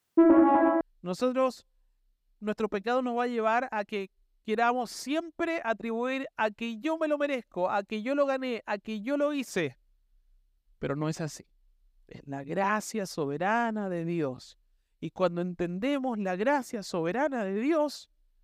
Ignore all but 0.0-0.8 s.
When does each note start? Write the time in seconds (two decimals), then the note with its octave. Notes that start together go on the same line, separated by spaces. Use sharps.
0.17 E4
0.30 C#4
0.42 C#4
0.55 E4